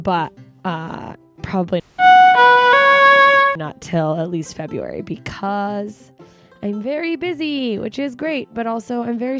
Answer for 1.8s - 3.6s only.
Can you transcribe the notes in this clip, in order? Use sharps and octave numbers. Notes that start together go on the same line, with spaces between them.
F#5
B4
C#5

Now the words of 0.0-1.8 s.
but uh, probably